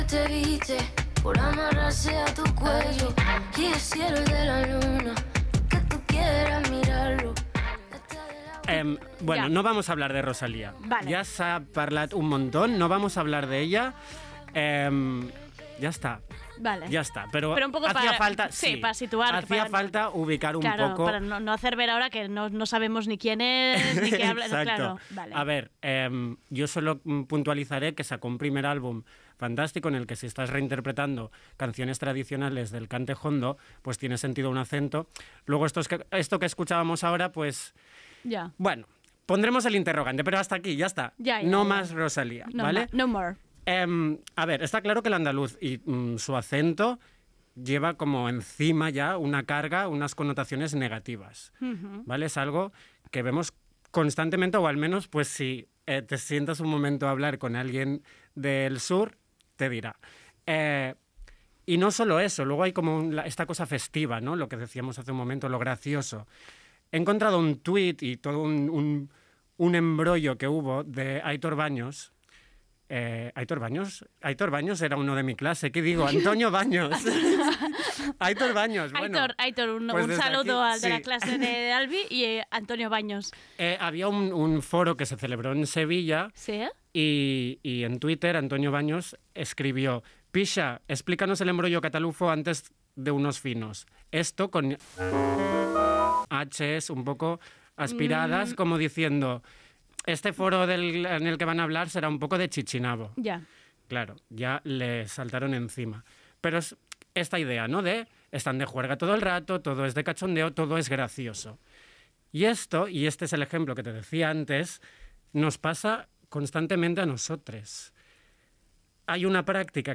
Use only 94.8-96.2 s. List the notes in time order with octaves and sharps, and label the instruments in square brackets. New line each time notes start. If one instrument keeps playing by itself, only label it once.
[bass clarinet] F#2 [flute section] G5 F#6
[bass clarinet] G2 [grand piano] C#4 G4 G#4 [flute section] C#6
[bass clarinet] G3
[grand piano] E4 A#4
[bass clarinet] D2 [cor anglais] D#5
[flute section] B5